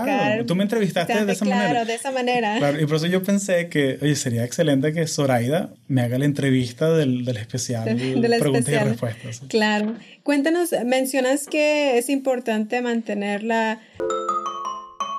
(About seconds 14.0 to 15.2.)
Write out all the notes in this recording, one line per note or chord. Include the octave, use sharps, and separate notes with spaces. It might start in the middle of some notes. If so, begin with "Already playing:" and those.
Already playing: F4 A4 C5
E6
D#6
C#6
C6
C#6